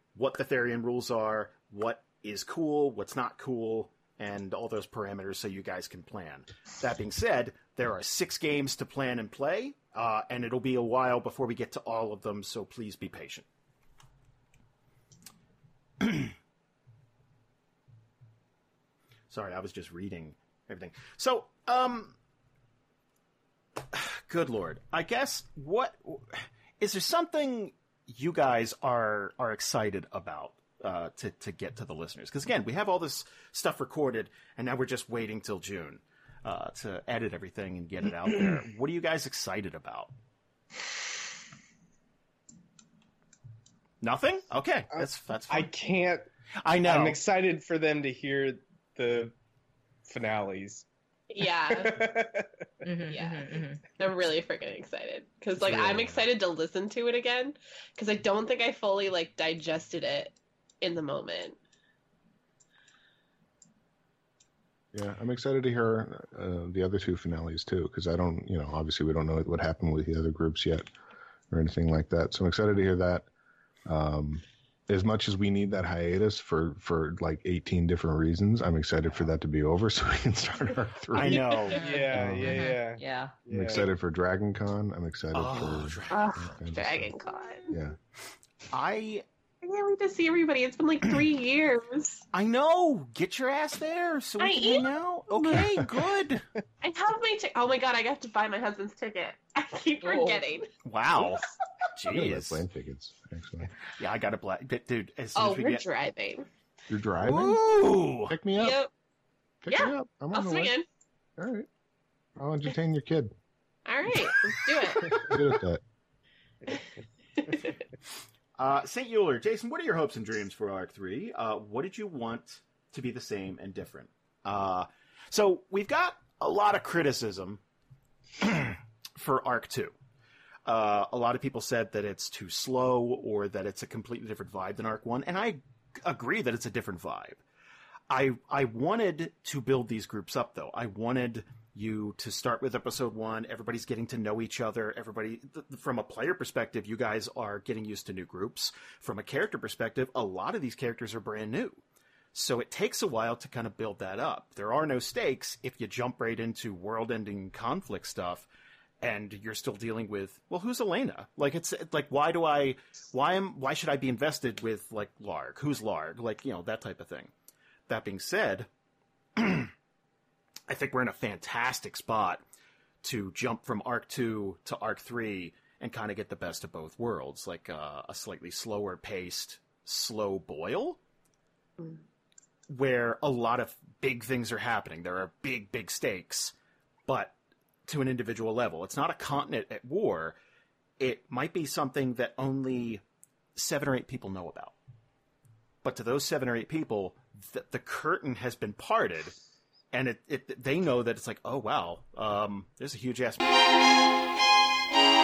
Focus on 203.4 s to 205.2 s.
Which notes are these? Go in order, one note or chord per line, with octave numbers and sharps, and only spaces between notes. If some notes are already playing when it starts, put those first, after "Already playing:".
Already playing: C4 F4 G#4
G5 A#5
G#5 C6
G#5 C6
A#3 C#4 E4 G#4 G5 A#5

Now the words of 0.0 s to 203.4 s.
what the Therian rules are, what is cool, what's not cool, and all those parameters so you guys can plan. That being said, there are six games to plan and play, uh, and it'll be a while before we get to all of them, so please be patient. Sorry, I was just reading everything. So, um, good lord, I guess what is there something you guys are are excited about uh, to to get to the listeners? Because again, we have all this stuff recorded, and now we're just waiting till June uh, to edit everything and get it out there. What are you guys excited about? Nothing. Okay, that's that's. I can't. I, know. I'm excited for them to hear the finales. Yeah, Mhm, Yeah. mhm, mhm. I'm really freaking excited because like really I'm excited to listen to it again because I don't think I fully like digested it in the moment. Yeah, I'm excited to hear uh, the other two finales too, because I don't, you know, obviously we don't know what happened with the other groups yet or anything like that. So I'm excited to hear that. Um, as much as we need that hiatus for for like 18 different reasons, I'm excited for that to be over so we can start our three. I know. Yeah, Oh. yeah, yeah. Yeah. I'm yeah. excited for Dragon Con. I'm excited Oh, for Dra- Ugh, Dragon Con. yeah. I I can't wait to see everybody. It's been like three years. I know. Get your ass there so we I can hang out. Okay, good. I have my ticket. Oh my god, I got to buy my husband's ticket. I keep Oh. forgetting. Wow. I gotta buy Jeez. plane tickets. Actually, Yeah, I got a black dude. As soon Oh, as we we're get, driving. you're driving. Ooh. Pick me up. Yep. Pick Yeah, me up. I'm I'll on the swing way. in. All right. I'll entertain your kid. All right, let's do it. Good at that. Uh, St. Euler, Jason, what are your hopes and dreams for Arc 3? Uh, what did you want to be the same and different? Uh, so we've got a lot of criticism for Arc 2. Uh, a lot of people said that it's too slow or that it's a completely different vibe than Arc 1, and I agree that it's a different vibe. I I wanted to build these groups up though. I wanted you to start with episode one. Everybody's getting to know each other. Everybody, th- from a player perspective, you guys are getting used to new groups. From a character perspective, a lot of these characters are brand new. So it takes a while to kind of build that up. There are no stakes if you jump right into world ending conflict stuff and you're still dealing with, well, who's Elena? Like it's like, why do I, why am, why should I be invested with like Larg? Who's Larg? Like, you know, that type of thing. That being said, I think we're in a fantastic spot to jump from Arc 2 to Arc 3 and kind of get the best of both worlds, like uh, a slightly slower paced, slow boil, where a lot of big things are happening. There are big, big stakes, but to an individual level. It's not a continent at war. It might be something that only seven or eight people know about. But to those seven or eight people, the, the curtain has been parted, and it, it they know that it's like, oh wow, um, there's a huge ass